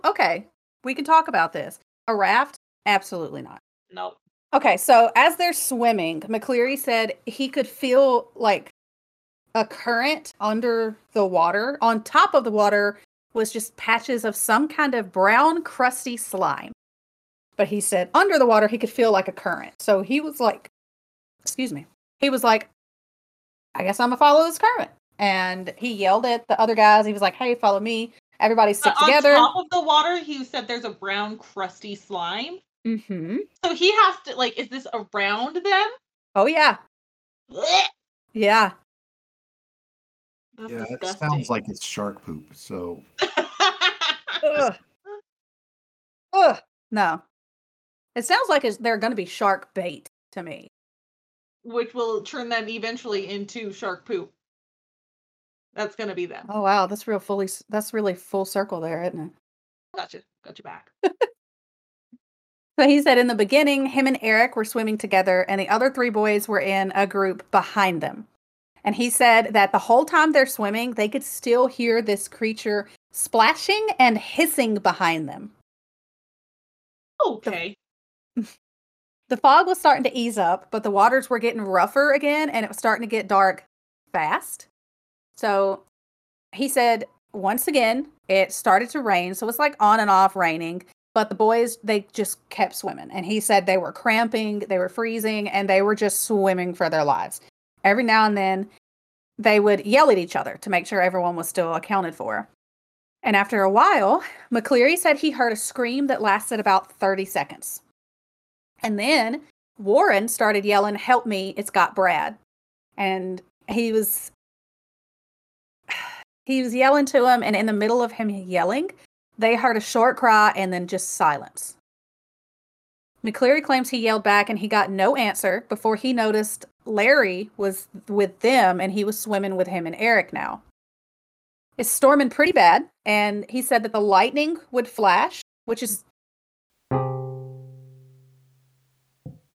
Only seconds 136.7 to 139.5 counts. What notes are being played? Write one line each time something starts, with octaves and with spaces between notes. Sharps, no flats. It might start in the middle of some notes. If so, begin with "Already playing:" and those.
C3 G4 G#4